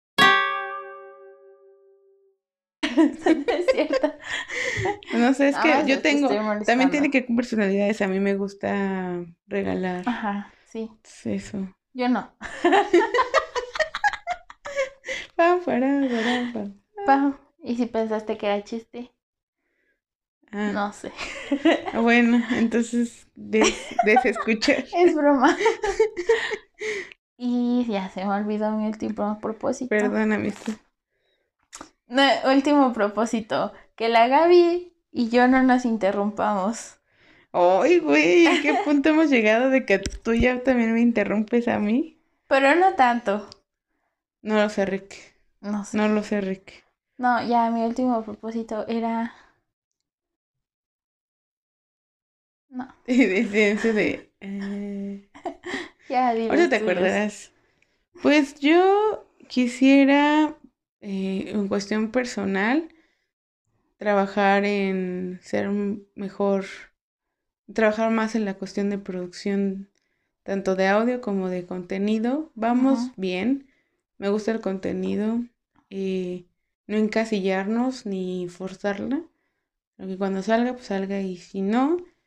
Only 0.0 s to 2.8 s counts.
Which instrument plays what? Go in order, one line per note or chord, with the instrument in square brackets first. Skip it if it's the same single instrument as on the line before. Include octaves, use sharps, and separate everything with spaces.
[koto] G4 C#5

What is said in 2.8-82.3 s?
no es cierto. No sé, es que más yo te tengo, también tiene que ver con personalidades. A mí me gusta regalar Ajá, sí. eso. Yo no. Pa, para, para, pa. Pau, ¿y si pensaste que era chiste? Ah, No sé. Bueno, entonces des, desescuchar. Es broma. y ya se me olvidó mi último propósito. Perdón, amistad. No, último propósito. Que la Gaby y yo no nos interrumpamos. Ay, güey, ¿a qué punto hemos llegado de que tú ya también me interrumpes a mí? Pero no tanto. No lo sé, Rick. No sé. No lo sé, Rick. No, ya mi último propósito era. No, ese de... eh, ya dilo. Ahorita te acordarás. Pues yo quisiera, eh, en cuestión personal, trabajar en ser mejor, trabajar más en la cuestión de producción, tanto de audio como de contenido. Vamos bien, me gusta el contenido, eh, no encasillarnos ni forzarla, pero que cuando salga, pues salga y si no,